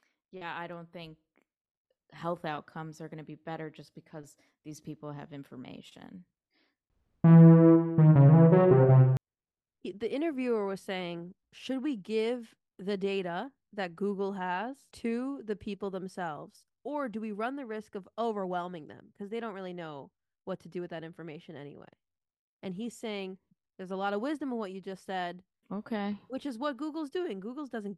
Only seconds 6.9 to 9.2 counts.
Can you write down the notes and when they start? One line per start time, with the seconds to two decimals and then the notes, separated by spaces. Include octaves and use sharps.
7.24 E3
7.98 D#3
8.15 C#3
8.29 D#3
8.34 E3
8.52 F#3
8.71 C3
8.89 C3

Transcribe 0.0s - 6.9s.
yeah, I don't think health outcomes are going to be better just because these people have information.